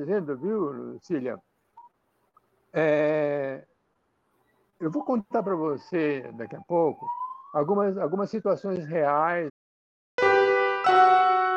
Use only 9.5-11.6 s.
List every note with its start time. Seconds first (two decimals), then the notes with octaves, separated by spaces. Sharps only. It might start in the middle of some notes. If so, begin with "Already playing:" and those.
10.18 G4 B4
10.84 F#4 F#5 E6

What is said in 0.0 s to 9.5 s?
dizendo, viu, Cília, é, eu vou contar para você daqui a pouco algumas, algumas situações reais